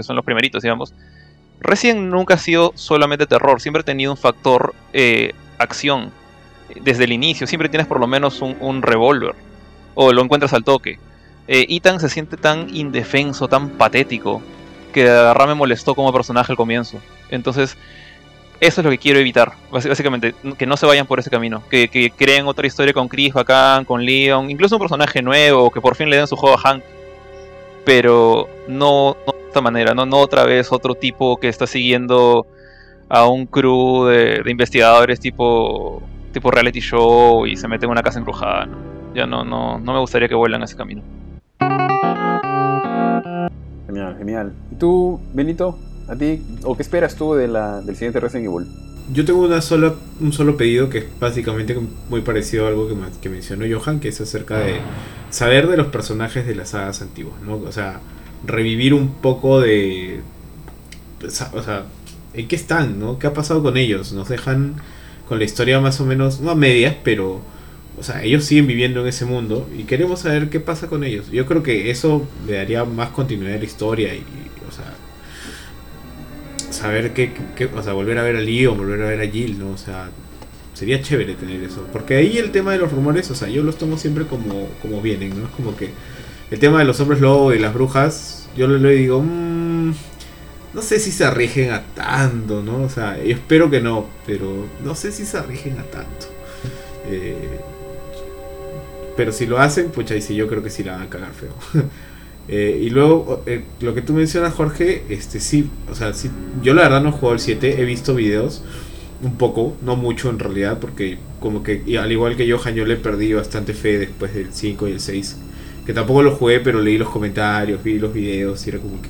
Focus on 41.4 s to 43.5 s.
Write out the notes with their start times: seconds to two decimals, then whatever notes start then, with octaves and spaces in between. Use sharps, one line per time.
41.61 C#3 F#4
41.70 G4
41.79 F#4
41.89 G4
42.03 F3 A#3 C#4
42.15 G#4
42.43 C#3 G4
42.84 F3 A#3 C#4
43.25 F3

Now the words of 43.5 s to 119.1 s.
Genial, genial. ¿Y tú, Benito, a ti, o qué esperas tú de la, del siguiente Resident Evil? Yo tengo una sola, un solo pedido que es básicamente muy parecido a algo que, que mencionó Johan, que es acerca de saber de los personajes de las sagas antiguas, ¿no? O sea, revivir un poco de... O sea, ¿en qué están, no? ¿Qué ha pasado con ellos? Nos dejan con la historia más o menos, no a medias, pero o sea, ellos siguen viviendo en ese mundo y queremos saber qué pasa con ellos. Yo creo que eso le daría más continuidad a la historia y, o sea, saber qué, o sea, volver a ver a Leon, volver a ver a Jill, ¿no? O sea, sería chévere tener eso. Porque ahí el tema de los rumores, o sea, yo los tomo siempre como, como vienen, ¿no? Es como que el tema de los hombres lobo y las brujas, yo le, digo, mmm, no sé si se arriesguen a tanto, ¿no? O sea, yo espero que no, pero no sé si se arriesguen a tanto. Eh, pero si lo hacen, pucha, sí yo creo que sí la van a cagar feo. Eh, y luego, eh, lo que tú mencionas, Jorge, este sí, o sea, sí, yo la verdad no he jugado el 7, he visto videos, un poco, no mucho en realidad, porque como que al igual que Johan, yo le perdí bastante fe después del 5 y el 6. Que tampoco lo jugué, pero leí los comentarios, vi los videos y era como que,